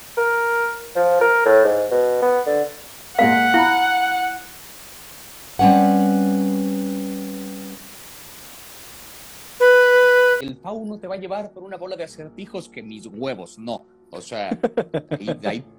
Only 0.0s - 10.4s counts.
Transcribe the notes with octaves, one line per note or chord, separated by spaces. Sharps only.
A#4
F3
A#4
A2
G#2
B2
B3
D3
A#2 G#3 A#4 F5 F#5
E4 F5 B5
G3 C4 C#4 B4 F#5
B4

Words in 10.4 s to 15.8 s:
el fauno te va a llevar por una bola de acertijos, que mis huevos, no. O sea, y hay